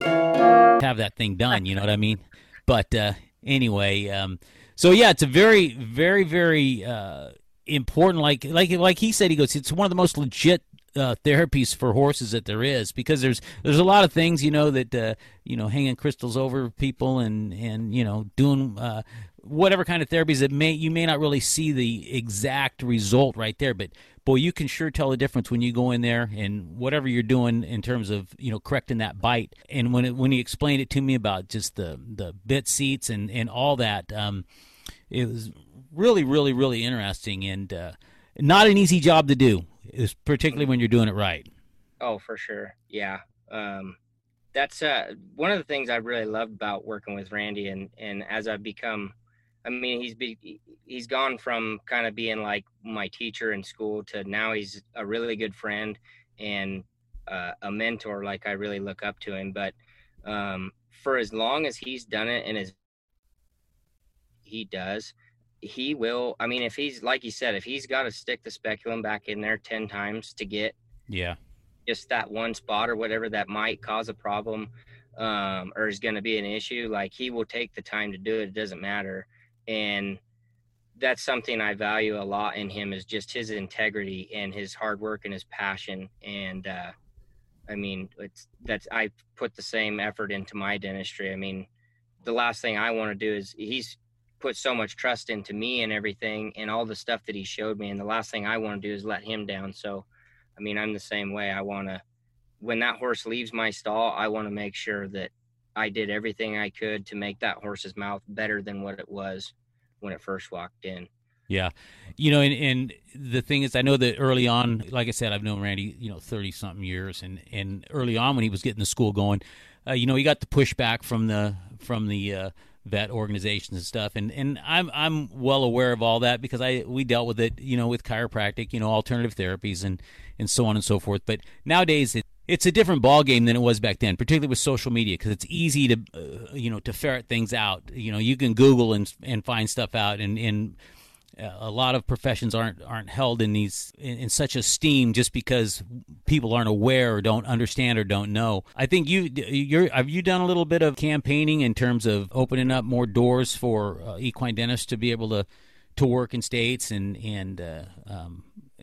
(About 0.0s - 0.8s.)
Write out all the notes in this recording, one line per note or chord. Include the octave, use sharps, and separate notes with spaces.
E3 C#5 F5
A#3 C#4 F4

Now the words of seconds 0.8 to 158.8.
have that thing done." You know what I mean? But uh, anyway, um, so yeah, it's a very, very, very uh, important. Like, like, like he said, he goes, it's one of the most legit uh, therapies for horses that there is because there's there's a lot of things you know that uh, you know hanging crystals over people and and you know doing uh, whatever kind of therapies that may you may not really see the exact result right there. But boy you can sure tell the difference when you go in there and whatever you're doing in terms of you know correcting that bite. And when it, when he explained it to me about just the the bit seats and and all that um, it was really really really interesting and uh, not an easy job to do is particularly when you're doing it right. Oh, for sure. Yeah. Um, that's uh, one of the things I really loved about working with Randy, and and as I've become, I mean, he's be, he's gone from kind of being like my teacher in school to now he's a really good friend and uh, a mentor. Like I really look up to him. But um, for as long as he's done it, and as he does, he will. I mean, if he's like you said, if he's got to stick the speculum back in there ten times to get yeah just that one spot or whatever that might cause a problem um, or is going to be an issue, like he will take the time to do it. It doesn't matter, and that's something I value a lot in him is just his integrity and his hard work and his passion. And uh, I mean, it's that's I put the same effort into my dentistry. I mean, the last thing I want to do is he's put so much trust into me and everything and all the stuff that he showed me. And the last thing I want to do is let him down. So, I mean, I'm the same way. I want to, when that horse leaves my stall, I want to make sure that I did everything I could to make that horse's mouth better than what it was when it first walked in. Yeah, you know, and, and the thing is, I know that early on, like I said, I've known Randy, you know, thirty something years, and and early on when he was getting the school going, uh, you know, he got the pushback from the from the uh, vet organizations and stuff, and and I'm I'm well aware of all that because I we dealt with it, you know, with chiropractic, you know, alternative therapies and and so on and so forth. But nowadays, it, it's a different ball game than it was back then, particularly with social media, because it's easy to, uh, you know, to ferret things out. You know, you can Google and and find stuff out, and and a lot of professions aren't aren't held in these in, in, such esteem just because people aren't aware or don't understand or don't know. I think you you're have you done a little bit of campaigning in terms of opening up more doors for uh, equine dentists to be able to to work in states and and uh, um,